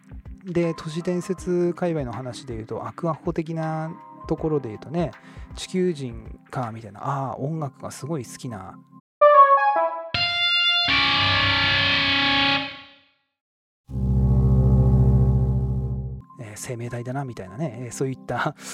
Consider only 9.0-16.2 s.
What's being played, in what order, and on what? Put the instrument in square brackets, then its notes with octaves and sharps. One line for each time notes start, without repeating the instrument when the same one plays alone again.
[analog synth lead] D5
C#5
G#5
E4
[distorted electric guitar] F5
C#4 D5
[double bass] C2 A#2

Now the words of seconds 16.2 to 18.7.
えー、生命体だなみたいなね、えー、そういった